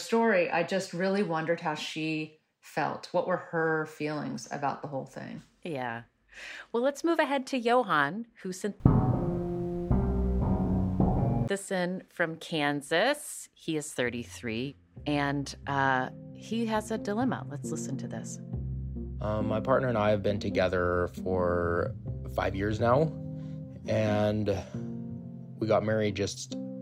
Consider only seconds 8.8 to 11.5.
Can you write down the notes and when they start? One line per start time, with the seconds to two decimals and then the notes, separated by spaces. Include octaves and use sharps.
8.85 B2 D#3 G#3
9.13 F3
9.90 B1 G3
10.41 B1 F#2 C3 F3
11.00 E1 B1
11.16 A#2 C#3